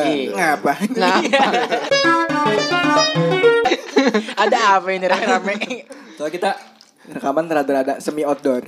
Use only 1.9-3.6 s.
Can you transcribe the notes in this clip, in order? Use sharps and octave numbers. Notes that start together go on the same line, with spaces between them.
C#5
E4
D4
G#3
D5
F4
D4
D#5
E3
F#4
A#4